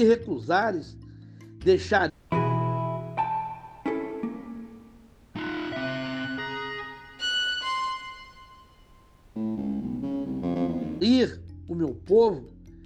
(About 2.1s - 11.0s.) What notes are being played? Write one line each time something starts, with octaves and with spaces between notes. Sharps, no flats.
B2 E3 E4 F#4 G#4
G5 A5
C#4 E4 A4
A#3
D#4 F4 F#6
C4 E5
G#4 A#5
F#6
C6
A2
C#2
B1
C#3
C2
F2
F2
E2
D#2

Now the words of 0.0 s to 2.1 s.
recusares deixar